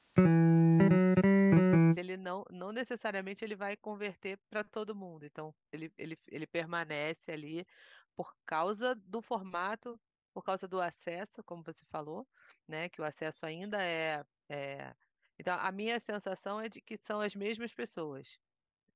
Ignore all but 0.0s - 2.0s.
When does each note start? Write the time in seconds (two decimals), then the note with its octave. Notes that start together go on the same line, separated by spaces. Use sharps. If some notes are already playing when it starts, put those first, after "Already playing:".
0.18 F#3
0.25 E3
0.80 G3
0.91 F#3
1.17 F#3
1.24 G3
1.52 E3
1.57 F#3
1.73 E3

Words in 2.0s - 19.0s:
ele não, não necessariamente ele vai converter para todo mundo. Então, ele, ele, ele permanece ali por causa do formato, por causa do acesso, como você falou, né? Que o acesso ainda é, é... Então, a minha sensação é de que são as mesmas pessoas.